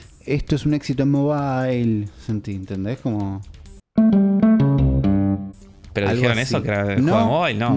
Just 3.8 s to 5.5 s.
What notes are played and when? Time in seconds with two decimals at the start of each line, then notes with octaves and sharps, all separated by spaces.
3.98 A3
4.13 G3
4.43 A3
4.60 C#3
4.78 C2
5.04 G2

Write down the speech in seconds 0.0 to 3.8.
esto es un éxito en mobile. Sentí, ¿entendés? Como...